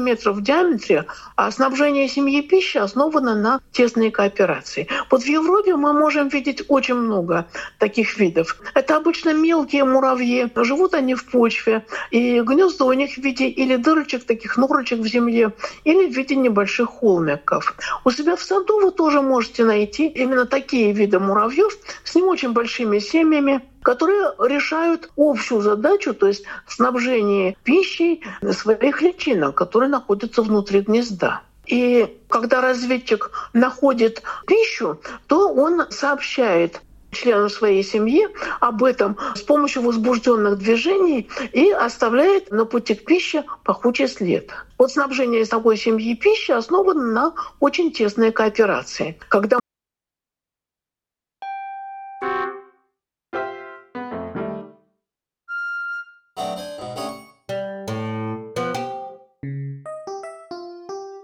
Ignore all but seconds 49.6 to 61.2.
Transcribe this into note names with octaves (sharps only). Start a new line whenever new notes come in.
G5
C4 F#4 G4
F4 G4 C5 E5
B3
F2 A3
D#3 G3 A3
F6
F#3 A3 B3 C4 D4
D4 C5 G#5
G#2 B2
D3 G3 A3 C#4 G#4 C#5
C#6
G3
A2
F3 B3
G4
C#3
D#5
G4
E5
F4
G4